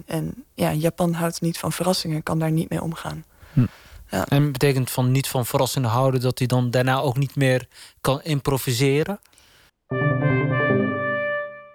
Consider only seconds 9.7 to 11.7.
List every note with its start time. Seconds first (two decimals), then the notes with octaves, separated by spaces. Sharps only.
9.91 C3 D5
10.01 D3
10.11 C3
10.21 D3 C5
10.30 C3
10.41 D3
10.50 C3 D5
10.60 D3
10.69 G#2 C3
10.80 D5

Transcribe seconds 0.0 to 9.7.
En ja, Japan houdt niet van verrassingen, kan daar niet mee omgaan. Hm. Ja. En betekent van niet van verrassingen houden dat hij dan daarna ook niet meer kan improviseren?